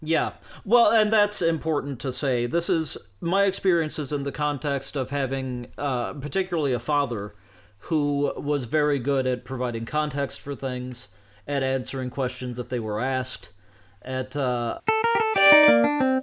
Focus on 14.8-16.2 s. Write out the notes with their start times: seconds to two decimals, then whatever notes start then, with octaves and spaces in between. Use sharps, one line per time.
14.88 A4
15.04 A#4
15.15 G4
15.20 A4
15.36 G4 D5
15.52 D#4
15.68 A#3
15.84 D4
16.00 C4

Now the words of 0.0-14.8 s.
Yeah. Well, and that's important to say. This is my experiences in the context of having, uh, particularly a father who was very good at providing context for things, at answering questions if they were asked, at, uh,